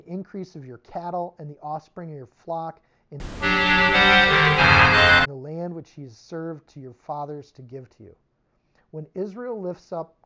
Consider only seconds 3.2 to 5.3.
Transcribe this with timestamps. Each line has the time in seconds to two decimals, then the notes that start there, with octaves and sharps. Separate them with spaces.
3.42 F#3 D4 G4
3.93 G3 G4 C5 F#5
4.28 D3 D#3 G4
4.57 E2 G2 C#3 F3 C5 G#5
4.92 F2 C5 D#5 F5 F#6